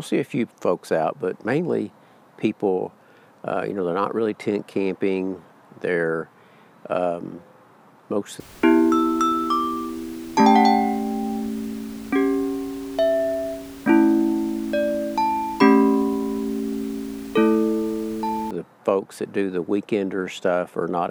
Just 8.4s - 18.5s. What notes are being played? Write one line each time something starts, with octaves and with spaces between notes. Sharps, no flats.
B3 E4 G4
E6
E6
D6
A3 C#4 G4 A5
G5
F#5
G5
C#4 G4
E5
A3 C#4 E4
D5
A5
A3 C#4 G4 B5
A3 E4 A4
A5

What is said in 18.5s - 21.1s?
of the folks that do the weekender stuff are not